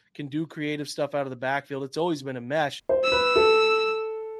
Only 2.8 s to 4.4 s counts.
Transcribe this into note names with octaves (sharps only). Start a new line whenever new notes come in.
C5
E6
B4
A4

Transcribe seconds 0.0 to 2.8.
can do creative stuff out of the backfield. It's always been a mesh.